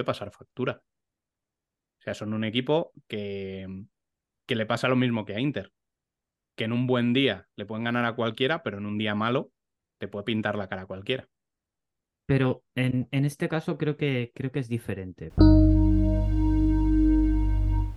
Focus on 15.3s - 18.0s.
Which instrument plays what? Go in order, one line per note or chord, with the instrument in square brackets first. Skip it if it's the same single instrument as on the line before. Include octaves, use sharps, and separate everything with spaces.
[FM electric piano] G1 G2 D#4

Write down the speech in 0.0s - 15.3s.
pasar factura. O sea, son un equipo que, que le pasa lo mismo que a Inter, que en un buen día le pueden ganar a cualquiera, pero en un día malo te puede pintar la cara a cualquiera. Pero en, en, este caso creo que, creo que es diferente.